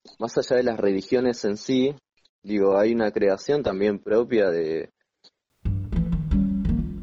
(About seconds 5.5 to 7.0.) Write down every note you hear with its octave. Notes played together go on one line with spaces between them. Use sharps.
G2
E3 A3
D#3
G3 C#4
D#3 A#3
F4